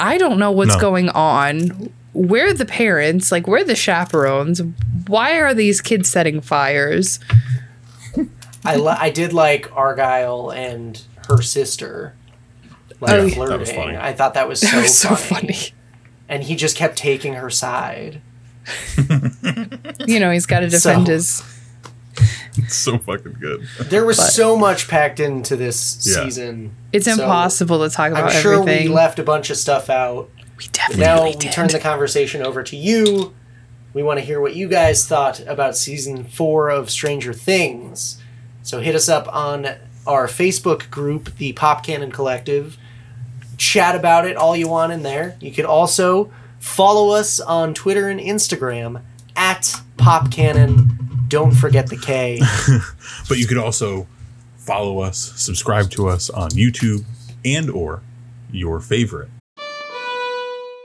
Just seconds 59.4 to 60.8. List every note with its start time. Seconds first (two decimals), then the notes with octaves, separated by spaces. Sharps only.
59.59 D5
59.92 B4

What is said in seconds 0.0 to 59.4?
I don't know what's No. going on. Where are the parents? Like where are the chaperones? Why are these kids setting fires? I li- I did like Argyle and her sister like Oh, yeah. flirting. That was funny. I thought that was so, that was so funny. funny And he just kept taking her side. you know he's got to defend So- his It's so fucking good. There was But- so much packed into this Yeah. season. it's So, impossible to talk about I'm sure everything we left a bunch of stuff out. we But definitely now we did turn the conversation over to you. We want to hear what you guys thought about season four of Stranger Things. So hit us up on our Facebook group, the Pop Cannon Collective. Chat about it all you want in there. You could also follow us on Twitter and Instagram at Pop Cannon. Don't forget the K. But you could also follow us, subscribe to us on YouTube and or your favorite